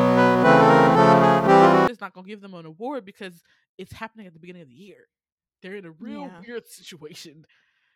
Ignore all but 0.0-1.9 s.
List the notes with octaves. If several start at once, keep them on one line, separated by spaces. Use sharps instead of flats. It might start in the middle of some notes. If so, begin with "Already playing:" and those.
Already playing: B2 F#3 B3
B4
C#3 E3 A3 C4 B4
A4
A#4
C#3 F3 A3 A4
G#4
E3 G3 C4 G4
F4
F#4